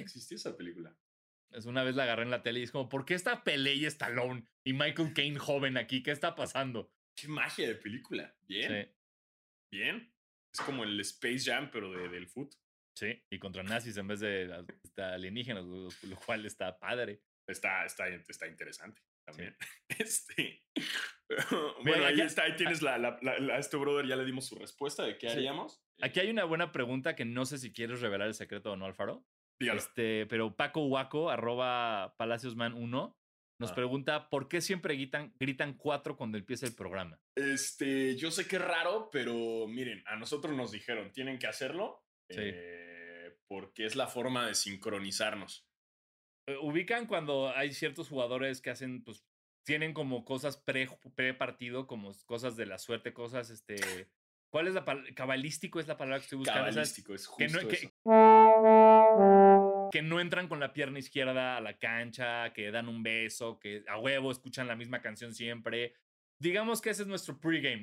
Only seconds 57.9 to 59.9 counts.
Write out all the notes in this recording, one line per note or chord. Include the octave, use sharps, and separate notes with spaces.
A3
A3
G3